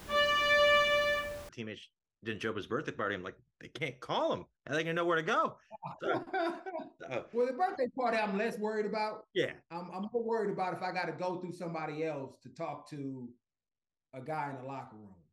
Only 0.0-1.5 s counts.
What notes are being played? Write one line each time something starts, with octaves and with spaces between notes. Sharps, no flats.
D5